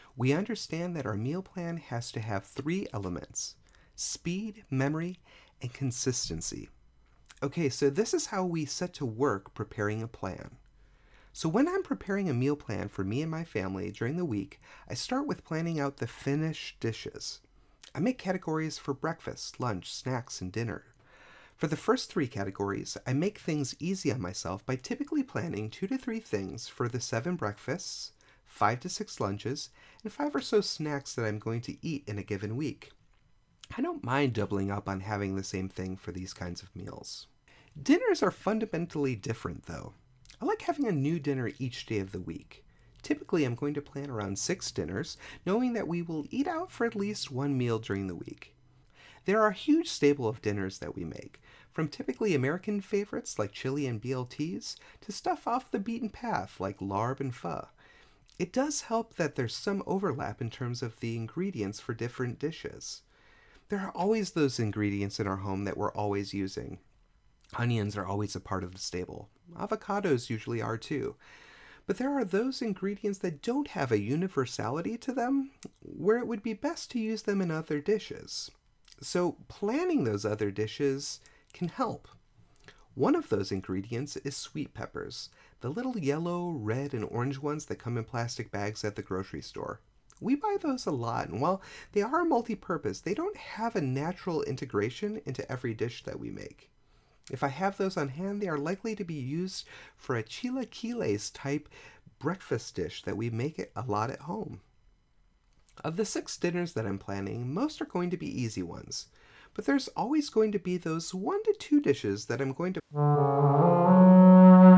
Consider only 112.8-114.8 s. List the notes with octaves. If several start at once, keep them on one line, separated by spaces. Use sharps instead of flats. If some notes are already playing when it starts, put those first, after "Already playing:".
D3
C#3
D3
C#3
D3
F3
F#3